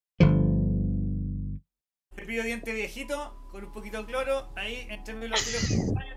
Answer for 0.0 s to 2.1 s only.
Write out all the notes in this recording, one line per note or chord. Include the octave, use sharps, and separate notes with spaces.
G1 D3 F3